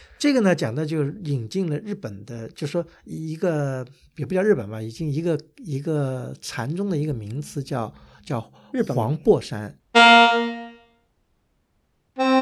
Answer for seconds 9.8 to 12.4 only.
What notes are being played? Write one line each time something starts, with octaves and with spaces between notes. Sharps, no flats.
A#3
C4